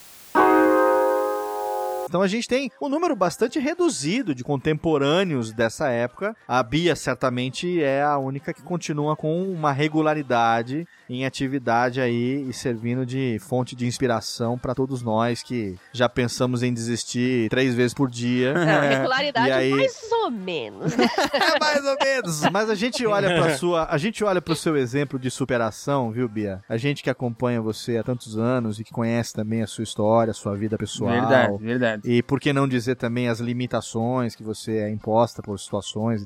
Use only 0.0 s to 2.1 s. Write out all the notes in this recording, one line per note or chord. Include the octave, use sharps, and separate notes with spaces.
D#4 F#4 G#4 C5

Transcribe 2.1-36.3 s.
Então a gente tem um número bastante reduzido de contemporâneos dessa época. A Bia certamente é a única que continua com uma regularidade em atividade aí e servindo de fonte de inspiração para todos nós que já pensamos em desistir três vezes por dia. Não, regularidade aí- mais ou menos. É mais ou menos. Mas a gente olha para sua, a gente olha pro seu exemplo de superação, viu, Bia? A gente que acompanha você há tantos anos e que conhece também a sua história, a sua vida pessoal. Verdade, verdade. E por que não dizer também as limitações que você é imposta por situações e